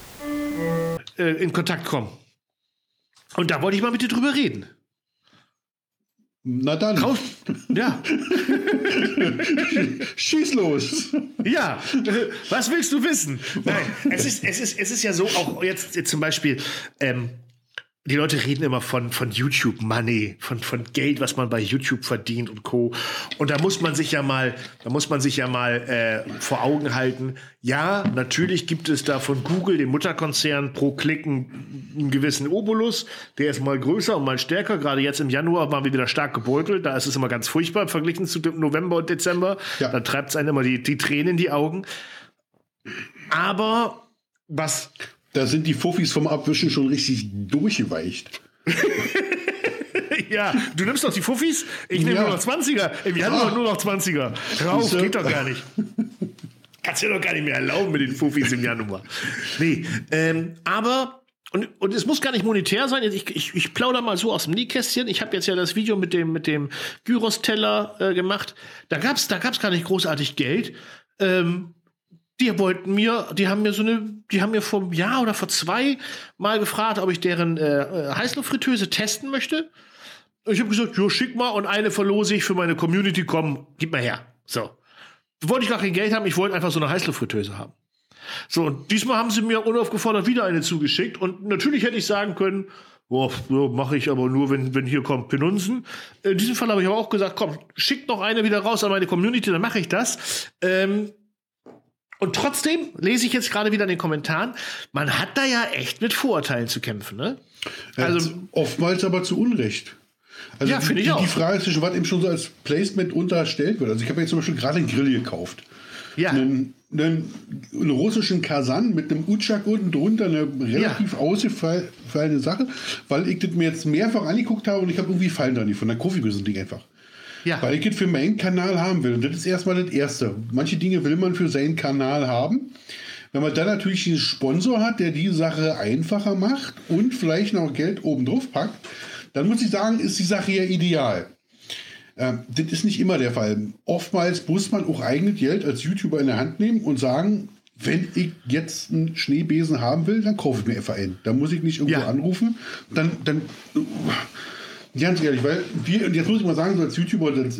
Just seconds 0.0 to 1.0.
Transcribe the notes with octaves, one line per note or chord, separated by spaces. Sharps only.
D4
E3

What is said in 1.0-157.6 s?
äh, in Kontakt kommen. Und da wollte ich mal mit dir drüber reden. Na dann, Kauf, ja, schieß los. ja. Was willst du wissen? Nein, es ist, es ist, es ist ja so, auch jetzt, jetzt zum Beispiel, ähm, die Leute reden immer von, von YouTube Money, von, von Geld, was man bei YouTube verdient und Co. Und da muss man sich ja mal, da muss man sich ja mal äh, vor Augen halten. Ja, natürlich gibt es da von Google, dem Mutterkonzern, pro Klick einen, gewissen Obolus. Der ist mal größer und mal stärker. Gerade jetzt im Januar waren wir wieder stark gebeutelt. Da ist es immer ganz furchtbar verglichen zu dem November und Dezember. Ja. Da treibt es einem immer die, die Tränen in die Augen. Aber was Da sind die Fuffis vom Abwischen schon richtig durchgeweicht. Ja, du nimmst doch die Fuffis, ich nehme Ja. nur noch 20er. Im Januar Ah. nur noch 20er. Hör auf, Siehste? geht doch gar nicht. Kannst du dir doch gar nicht mehr erlauben mit den Fuffis im Januar. Nee, ähm, aber, und, und es muss gar nicht monetär sein. Ich, ich, ich plauder mal so aus dem Nähkästchen. Ich habe jetzt ja das Video mit dem, mit dem Gyros-Teller äh, gemacht. Da gab's da gab's gar nicht großartig Geld. Ähm, die wollten mir, die haben mir so eine, die haben mir vor einem Jahr oder vor zwei mal gefragt, ob ich deren äh, äh, Heißluftfritteuse testen möchte. Ich habe gesagt, jo, schick mal und eine verlose ich für meine Community, komm, gib mal her. So. Wollte ich gar kein Geld haben, ich wollte einfach so eine Heißluftfritteuse haben. So, und diesmal haben sie mir unaufgefordert wieder eine zugeschickt und natürlich hätte ich sagen können, boah, ja, mache ich aber nur, wenn, wenn hier kommt Penunzen. In diesem Fall habe ich aber auch gesagt, komm, schick noch eine wieder raus an meine Community, dann mache ich das. Ähm, und trotzdem lese ich jetzt gerade wieder in den Kommentaren, man hat da ja echt mit Vorurteilen zu kämpfen, ne? Also oftmals aber zu Unrecht. Also Ja, finde ich die, auch. Die Frage ist, was eben schon so als Placement unterstellt wird. Also ich habe jetzt zum Beispiel gerade einen Grill gekauft. Ja. Einen, einen, einen russischen Kasan mit einem Utschak unten drunter, eine relativ ausgefallene Sache, weil ich das mir jetzt mehrfach angeguckt habe und ich habe irgendwie Fallen dran von der Koffeegüssen-Ding einfach. Ja. Weil ich das für meinen Kanal haben will. Und das ist erstmal das Erste. Manche Dinge will man für seinen Kanal haben. Wenn man dann natürlich einen Sponsor hat, der die Sache einfacher macht und vielleicht noch Geld oben drauf packt, dann muss ich sagen, ist die Sache ja ideal. Ähm, das ist nicht immer der Fall. Oftmals muss man auch eigenes Geld als YouTuber in der Hand nehmen und sagen, wenn ich jetzt einen Schneebesen haben will, dann kaufe ich mir einen. Da muss ich nicht irgendwo Ja. anrufen. Dann, dann, ganz ehrlich, weil wir, und jetzt muss ich mal sagen, so als YouTuber oder als